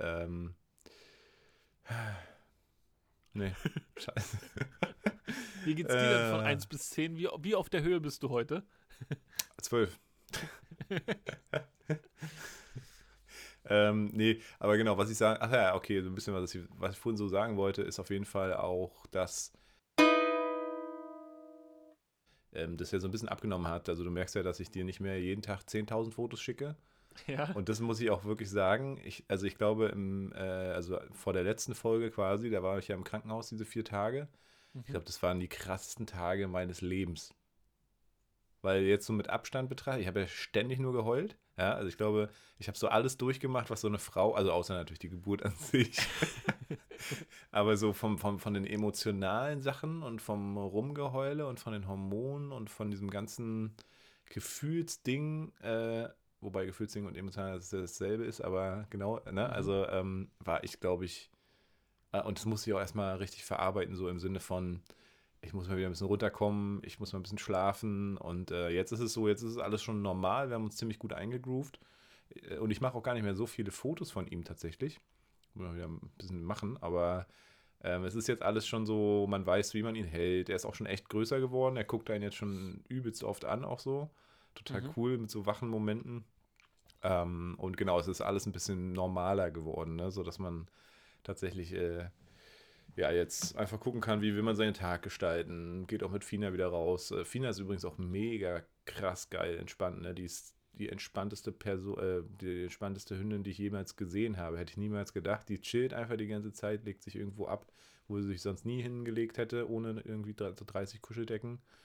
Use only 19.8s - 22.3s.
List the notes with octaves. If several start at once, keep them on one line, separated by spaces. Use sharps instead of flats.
D#4 E4 B4 D#5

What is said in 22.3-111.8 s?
ähm, das ja so ein bisschen abgenommen hat. Also du merkst ja, dass ich dir nicht mehr jeden Tag 10.000 Fotos schicke. Ja. Und das muss ich auch wirklich sagen. Ich, also ich glaube, im, äh, also vor der letzten Folge quasi, da war ich ja im Krankenhaus diese vier Tage. Ich glaube, das waren die krassesten Tage meines Lebens. Weil jetzt so mit Abstand betrachtet, ich habe ja ständig nur geheult. Ja, also ich glaube, ich habe so alles durchgemacht, was so eine Frau, also außer natürlich die Geburt an sich. Aber so vom, vom, von den emotionalen Sachen und vom Rumgeheule und von den Hormonen und von diesem ganzen Gefühlsding, äh, wobei Gefühlsding und emotional das dasselbe ist, aber genau, ne, also ähm, war ich, glaube ich, äh, und das muss ich auch erstmal richtig verarbeiten, so im Sinne von, ich muss mal wieder ein bisschen runterkommen, ich muss mal ein bisschen schlafen und äh, jetzt ist es so, jetzt ist es alles schon normal, wir haben uns ziemlich gut eingegroovt Äh, und ich mache auch gar nicht mehr so viele Fotos von ihm tatsächlich. Muss mal wieder ein bisschen machen, aber ähm, es ist jetzt alles schon so, man weiß, wie man ihn hält. Er ist auch schon echt größer geworden, er guckt einen jetzt schon übelst oft an, auch so. Total Mhm. cool mit so wachen Momenten. Ähm, und genau, es ist alles ein bisschen normaler geworden, ne? so dass man tatsächlich äh, ja jetzt einfach gucken kann, wie will man seinen Tag gestalten. Geht auch mit Fina wieder raus. Äh, Fina ist übrigens auch mega krass geil entspannt. Ne? Die ist die entspannteste Person, äh, die entspannteste Hündin, die ich jemals gesehen habe. Hätte ich niemals gedacht. Die chillt einfach die ganze Zeit, legt sich irgendwo ab, wo sie sich sonst nie hingelegt hätte, ohne irgendwie 30 Kuscheldecken.